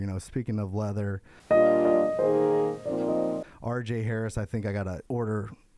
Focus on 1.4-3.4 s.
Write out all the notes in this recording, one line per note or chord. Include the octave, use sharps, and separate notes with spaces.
A#2 G3 D4 F4 D#5
D#5
D#3 A#3 D#4 G#4 C5
A#2 F3 C4 D#4 A#4 D5
D#5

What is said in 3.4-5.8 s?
R.J. Harris, I think I got to order